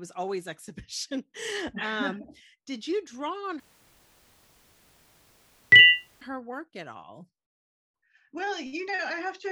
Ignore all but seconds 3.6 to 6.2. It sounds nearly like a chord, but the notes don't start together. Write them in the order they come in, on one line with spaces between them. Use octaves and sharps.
B6 F#7 F7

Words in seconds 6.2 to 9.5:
her work at all? Well, you know, I have to